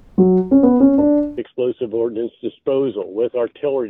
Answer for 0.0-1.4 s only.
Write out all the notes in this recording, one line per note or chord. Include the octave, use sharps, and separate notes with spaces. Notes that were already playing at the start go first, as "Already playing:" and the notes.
F#3
C#4
B3
C#4
D4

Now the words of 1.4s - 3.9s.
explosive ordnance disposal, with artillery